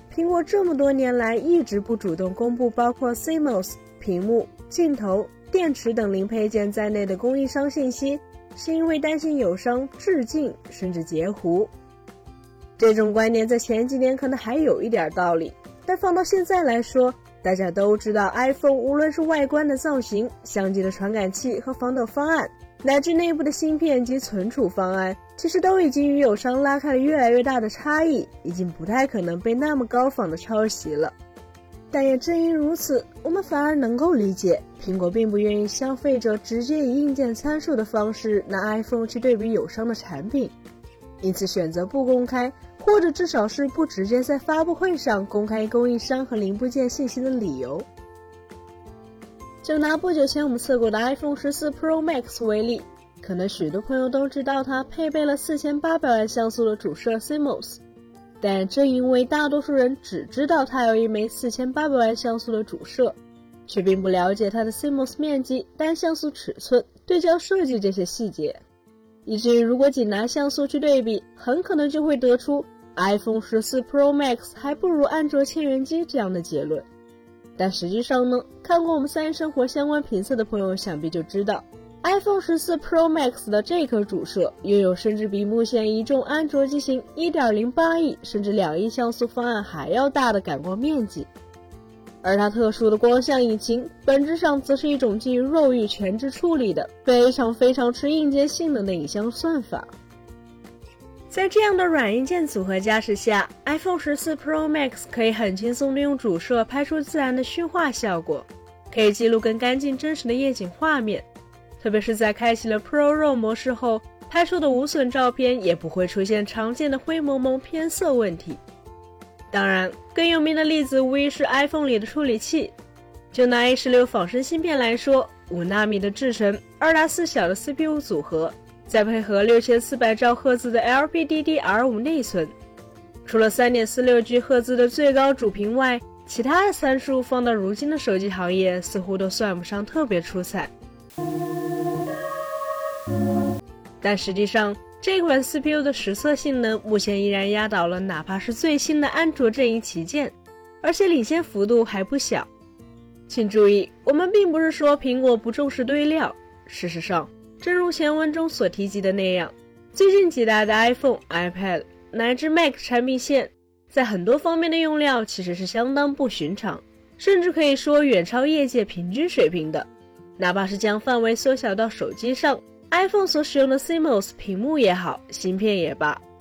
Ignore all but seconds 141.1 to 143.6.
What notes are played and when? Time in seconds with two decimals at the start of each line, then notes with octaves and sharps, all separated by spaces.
141.18 D#3 F4
142.07 C#5 D#5
143.07 G#2 C#4 F4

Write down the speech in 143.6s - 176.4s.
但实际上，这款 CPU 的实测性能目前依然压倒了哪怕是最新的安卓阵营旗舰。而且领先幅度还不小，请注意，我们并不是说苹果不重视堆料。事实上，正如前文中所提及的那样，最近几代的 iPhone、iPad 乃至 Mac 产品线，在很多方面的用料其实是相当不寻常，甚至可以说远超业界平均水平的。哪怕是将范围缩小到手机上，iPhone 所使用的 CMOS 屏幕也好，芯片也罢。